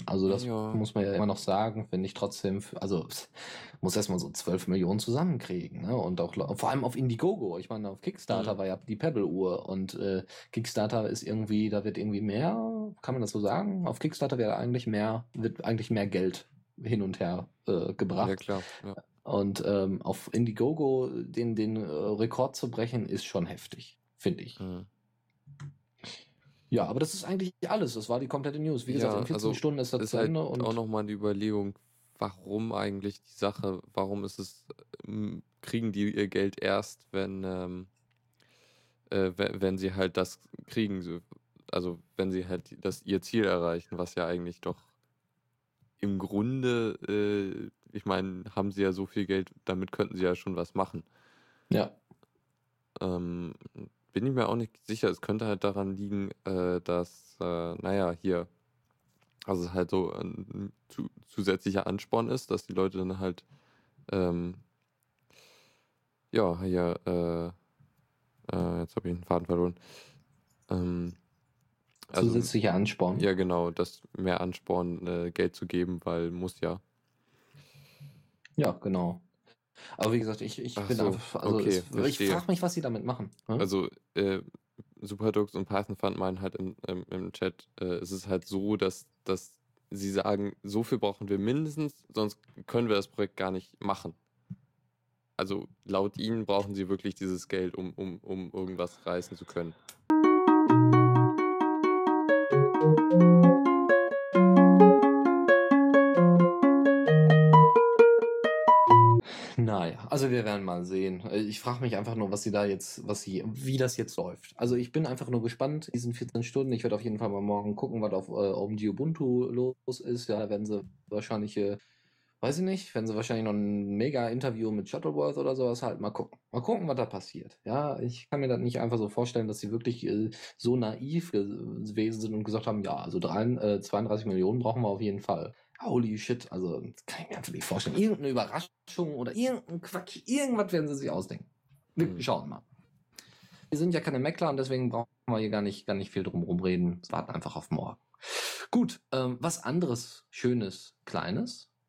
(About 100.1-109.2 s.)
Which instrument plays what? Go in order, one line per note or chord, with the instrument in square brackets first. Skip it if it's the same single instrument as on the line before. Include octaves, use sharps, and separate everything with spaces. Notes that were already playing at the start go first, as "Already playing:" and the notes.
Already playing: [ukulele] D#4
F#4
D#4
[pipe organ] B2 [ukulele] D#4
[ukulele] F#4
D#4
F#4
D#4
F#4
D#4
C#5
[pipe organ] C#3 [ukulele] F#4
[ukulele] D#4
[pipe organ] D#3
[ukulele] D#4
[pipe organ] F3
[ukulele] F#4
C#4
F4
C#5
C#5
[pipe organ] F#3 [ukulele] F4
[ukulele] C#4
G#4
C#4
F4
C#5
C#4
C#5
[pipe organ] F3 [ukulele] F4
[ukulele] F4
C#4
C#5
[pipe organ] D#3 [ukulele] D#5
[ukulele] D#5
B5
A#4
A#4
A#4
D#5
B5
[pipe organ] A#2 [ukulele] B5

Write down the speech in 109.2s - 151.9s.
Naja, also wir werden mal sehen. Ich frage mich einfach nur, was sie da jetzt, was sie, wie das jetzt läuft. Also ich bin einfach nur gespannt, diesen 14 Stunden. Ich werde auf jeden Fall mal morgen gucken, was auf äh, OpenG Ubuntu los ist. Ja, da werden sie wahrscheinlich, äh, weiß ich nicht, werden sie wahrscheinlich noch ein mega Interview mit Shuttleworth oder sowas halt mal gucken. Mal gucken, was da passiert. Ja, ich kann mir das nicht einfach so vorstellen, dass sie wirklich äh, so naiv gewesen sind und gesagt haben, ja, also drei, äh, 32 Millionen brauchen wir auf jeden Fall holy shit, also das kann ich mir einfach nicht vorstellen. Irgendeine Überraschung oder irgendein Quatsch, irgendwas werden sie sich ausdenken. Wir mhm. schauen mal. Wir sind ja keine Meckler und deswegen brauchen wir hier gar nicht, gar nicht viel drum reden. Warten einfach auf morgen. Gut, ähm, was anderes Schönes, Kleines.